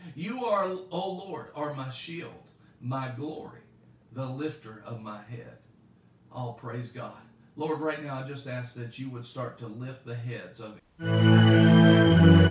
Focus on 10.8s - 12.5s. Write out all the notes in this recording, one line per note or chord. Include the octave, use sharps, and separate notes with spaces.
A2 E3 F#6
G6
F#2 E3 F#6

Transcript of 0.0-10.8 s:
You are, O Lord, are my shield, my glory, the lifter of my head. All praise God. Lord, right now I just ask that you would start to lift the heads of